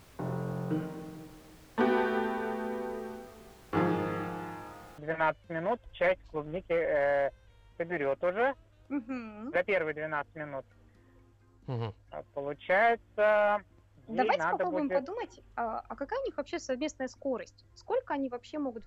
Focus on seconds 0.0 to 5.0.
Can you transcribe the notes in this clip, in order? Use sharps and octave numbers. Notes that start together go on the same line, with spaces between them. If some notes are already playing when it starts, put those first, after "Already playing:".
F1
D#3
A3 B3 F#4 G4
G#2 D#3 F3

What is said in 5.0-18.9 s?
12 минут часть клубники э, соберет уже. Mm-hmm. За первые 12 минут. Mm-hmm. Получается, Давайте попробуем будет... подумать, а, а какая у них вообще совместная скорость? Сколько они вообще могут